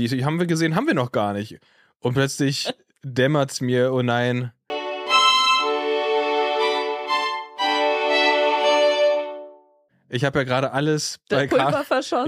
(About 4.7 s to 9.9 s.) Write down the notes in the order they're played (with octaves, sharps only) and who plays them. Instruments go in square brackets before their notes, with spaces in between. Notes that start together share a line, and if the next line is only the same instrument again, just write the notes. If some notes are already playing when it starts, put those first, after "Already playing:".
Already playing: [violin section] D4 F#4 A4
C6 E6
D4 F#4 A4
B5 D6
A5 C6
D4 F#4 A4 G5 B5
E5
D5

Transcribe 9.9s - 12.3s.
ich habe ja gerade alles bei Der Pulver Kar verschossen.